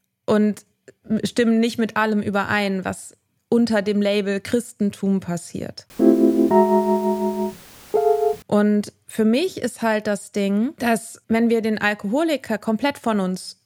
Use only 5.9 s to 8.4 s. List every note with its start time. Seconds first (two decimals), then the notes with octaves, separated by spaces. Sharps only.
5.99 A3 C4 E4 F4 G4
6.50 G#3 F#4 E5 A#5
7.94 G#4 A4 F5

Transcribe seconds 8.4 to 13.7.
Und für mich ist halt das Ding, dass wenn wir den Alkoholiker komplett von uns